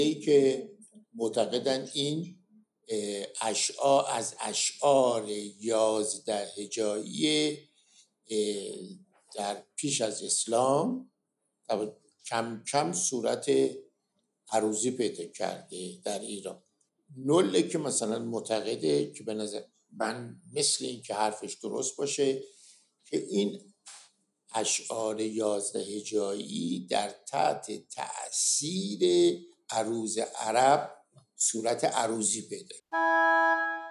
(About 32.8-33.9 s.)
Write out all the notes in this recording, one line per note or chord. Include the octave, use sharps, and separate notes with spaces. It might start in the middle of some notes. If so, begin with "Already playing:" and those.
E4 G#5